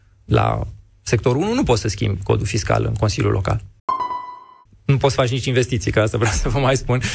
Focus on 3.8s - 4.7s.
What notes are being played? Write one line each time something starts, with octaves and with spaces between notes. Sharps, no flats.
C6
B5
B5